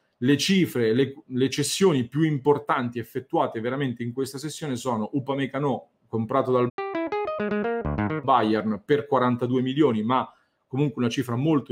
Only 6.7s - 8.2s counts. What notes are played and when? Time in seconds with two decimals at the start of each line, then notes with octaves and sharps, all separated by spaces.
6.78 G4
6.95 E4
7.12 G#4
7.27 D#5
7.40 G#3
7.51 G#3
7.64 A#3
7.85 D2
7.98 G#2
8.10 D#3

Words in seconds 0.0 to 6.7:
Le cifre, le, le cessioni più importanti effettuate veramente in questa sessione sono Upamecano comprato dal